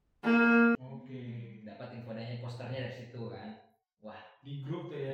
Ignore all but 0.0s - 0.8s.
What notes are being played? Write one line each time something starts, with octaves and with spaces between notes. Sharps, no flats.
A#3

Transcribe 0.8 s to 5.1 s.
Oke. Dapat infonya posternya dari situ kan. Di grup tuh ya.